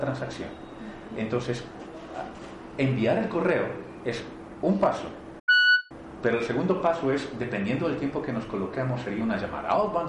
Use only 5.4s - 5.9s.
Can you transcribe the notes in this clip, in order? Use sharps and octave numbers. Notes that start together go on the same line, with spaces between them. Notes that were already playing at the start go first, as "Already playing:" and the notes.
F#6